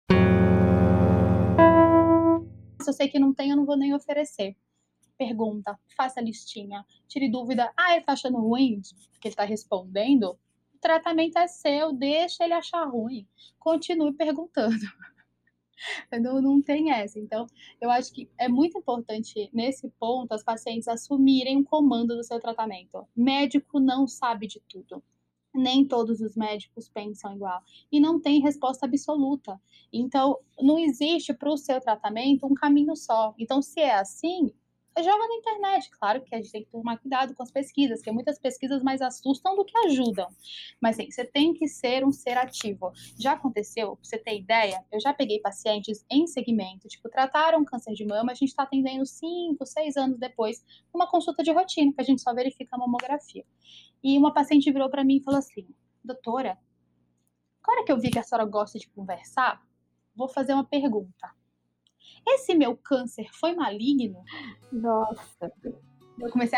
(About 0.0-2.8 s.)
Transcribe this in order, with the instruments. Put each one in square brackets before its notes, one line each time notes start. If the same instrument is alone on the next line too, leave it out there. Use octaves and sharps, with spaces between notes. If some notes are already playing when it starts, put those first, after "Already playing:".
[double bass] F2 A2 [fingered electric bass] F#3
[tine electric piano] E4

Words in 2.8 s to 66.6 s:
se eu sei que não tem, eu não vou nem oferecer pergunta, faça listinha, tire dúvida. Ah, ele tá achando ruim que ele tá respondendo? tratamento é seu, deixa ele achar ruim. Continue perguntando. Não, não tem essa. Então, eu acho que é muito importante, nesse ponto, as pacientes assumirem o comando do seu tratamento. Médico não sabe de tudo nem todos os médicos pensam igual e não tem resposta absoluta. Então, não existe para o seu tratamento um caminho só. Então, se é assim, joga na internet. Claro que a gente tem que tomar cuidado com as pesquisas, porque muitas pesquisas mais assustam do que ajudam. Mas sim, você tem que ser um ser ativo. Já aconteceu, pra você ter ideia, eu já peguei pacientes em segmento, tipo, trataram câncer de mama, a gente está atendendo 5, 6 anos depois, uma consulta de rotina, que a gente só verifica a mamografia. E uma paciente virou para mim e falou assim: Doutora, agora que eu vi que a senhora gosta de conversar, vou fazer uma pergunta esse meu câncer foi maligno? Nossa. Eu comecei